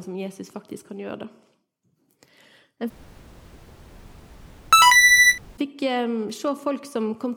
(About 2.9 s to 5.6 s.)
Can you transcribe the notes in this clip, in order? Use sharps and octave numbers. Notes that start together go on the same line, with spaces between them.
E6
B5
B6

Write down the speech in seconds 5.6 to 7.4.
fikk se folk som kom